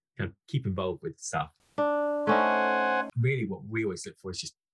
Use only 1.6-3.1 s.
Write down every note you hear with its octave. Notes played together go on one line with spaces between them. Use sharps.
D4
A3 C#4 D#4 C5 F#5 G#5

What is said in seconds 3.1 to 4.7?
Really, what we always look for is just